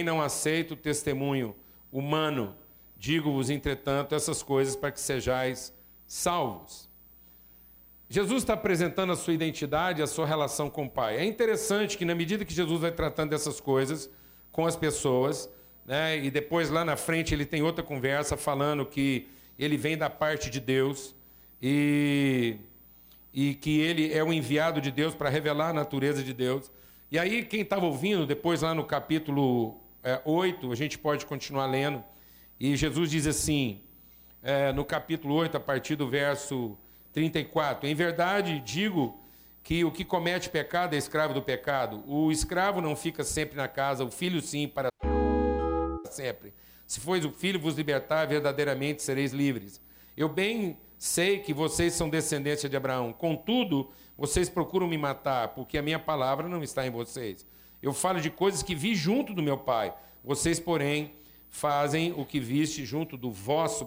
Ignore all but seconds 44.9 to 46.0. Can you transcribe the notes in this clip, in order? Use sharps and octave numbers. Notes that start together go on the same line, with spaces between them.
C#2 A3 B3 D#4 G#4 B4
E4 G#5 D#6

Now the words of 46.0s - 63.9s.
sempre. Se pois o filho vos libertar, verdadeiramente sereis livres. Eu bem sei que vocês são descendência de Abraão. Contudo, vocês procuram me matar, porque a minha palavra não está em vocês. Eu falo de coisas que vi junto do meu pai. Vocês, porém, fazem o que viste junto do vosso